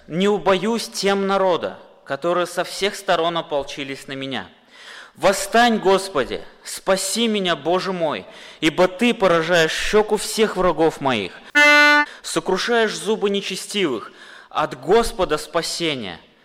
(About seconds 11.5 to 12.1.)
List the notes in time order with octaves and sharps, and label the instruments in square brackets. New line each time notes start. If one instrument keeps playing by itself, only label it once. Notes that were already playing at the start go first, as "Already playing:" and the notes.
[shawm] D4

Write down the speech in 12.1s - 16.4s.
сокрушаешь зубы нечестивых, от Господа спасение,